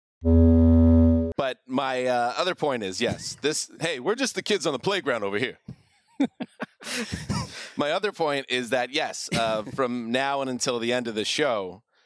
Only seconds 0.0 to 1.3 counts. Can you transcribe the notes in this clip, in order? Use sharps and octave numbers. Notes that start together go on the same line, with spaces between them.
E2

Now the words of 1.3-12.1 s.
But my uh, other point is yes, this, hey, we're just the kids on the playground over here. My other point is that, yes, uh, from now and until the end of the show,